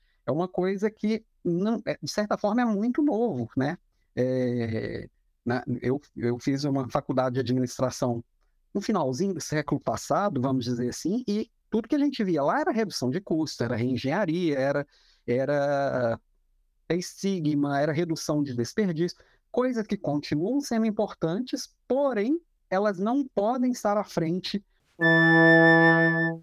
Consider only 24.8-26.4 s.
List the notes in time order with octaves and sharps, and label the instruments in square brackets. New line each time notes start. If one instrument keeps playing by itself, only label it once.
[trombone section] E3 [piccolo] A6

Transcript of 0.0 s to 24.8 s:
é uma coisa que, não, é, de certa forma, é muito novo, né? É, na, eu, eu fiz uma faculdade de administração no finalzinho do século passado, vamos dizer assim, e tudo que a gente via lá era redução de custo, era reengenharia, era, era estigma, era redução de desperdício, coisas que continuam sendo importantes, porém elas não podem estar à frente